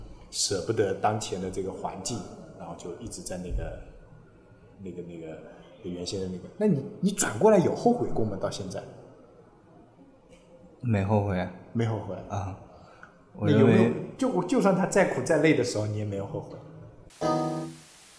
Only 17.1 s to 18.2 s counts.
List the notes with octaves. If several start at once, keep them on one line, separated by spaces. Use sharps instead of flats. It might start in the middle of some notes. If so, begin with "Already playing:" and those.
E2 D#3 F#3 B3 D#4